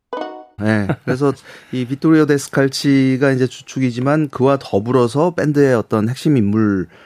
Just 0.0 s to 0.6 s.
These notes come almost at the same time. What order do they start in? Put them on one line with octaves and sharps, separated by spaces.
B4 D#4 F#4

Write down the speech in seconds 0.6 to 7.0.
예. 네. 그래서 이 비토리오 데스칼치가 이제 주축이지만 그와 더불어서 밴드의 어떤 핵심 인물